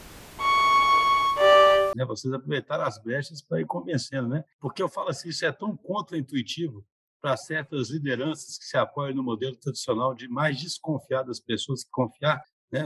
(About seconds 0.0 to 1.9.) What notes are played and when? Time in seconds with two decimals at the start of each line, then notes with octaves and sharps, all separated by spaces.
0.41 C#6
1.38 G4 D5